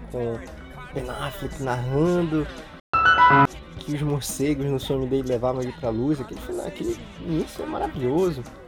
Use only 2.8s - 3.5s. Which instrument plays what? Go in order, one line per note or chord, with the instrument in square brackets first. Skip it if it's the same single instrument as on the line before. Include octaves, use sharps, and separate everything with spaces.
[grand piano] E6
F#6
B5
C#3